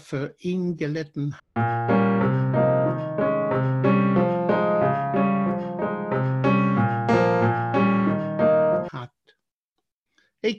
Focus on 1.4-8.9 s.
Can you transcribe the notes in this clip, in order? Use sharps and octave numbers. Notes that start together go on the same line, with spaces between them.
A#2
G3 A#3 C#4
C3
F3 A#3 D#4
D#3
G#3 C#4
C3
G3 C#4
F3
G#3 D#4
C#3
G3 C#4
F3
G#3 D#4
C3
G3 C#4
A#2
F3 A#3
A#2
G3 C#4
D#3
A#3 D#4
F3